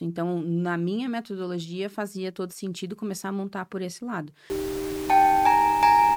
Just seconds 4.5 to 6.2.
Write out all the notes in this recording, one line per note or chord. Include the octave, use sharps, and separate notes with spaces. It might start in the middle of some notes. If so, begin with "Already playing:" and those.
Already playing: D#4 G4
G5 A5
G#5 A#5
G#5 A#5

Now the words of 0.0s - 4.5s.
Então, na minha metodologia, fazia todo sentido começar a montar por esse lado.